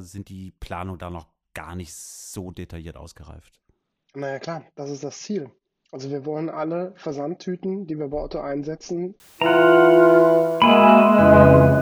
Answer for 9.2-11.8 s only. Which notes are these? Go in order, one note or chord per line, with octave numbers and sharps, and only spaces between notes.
E3 F4 F#5 A#5
G#3 A#3 F#4 E5 G#5 B5
F2 C#3 E3 B4